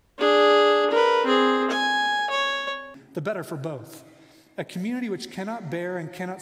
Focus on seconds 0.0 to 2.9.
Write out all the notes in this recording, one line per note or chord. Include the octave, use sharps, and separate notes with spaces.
D4 G#4
A#4 B4
C4 G#4
G#5
C#5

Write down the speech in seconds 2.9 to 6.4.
the better for both. A community which cannot bear and cannot